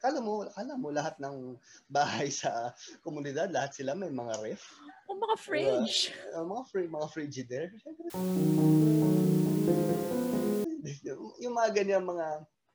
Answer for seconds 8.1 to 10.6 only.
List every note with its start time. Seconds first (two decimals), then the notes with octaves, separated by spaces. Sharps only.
8.14 F#3
8.36 D#3
8.58 D#3
8.80 A3
9.02 F#3
9.23 D#3
9.46 G#3
9.68 F3
9.89 F3
10.11 B3
10.33 G#3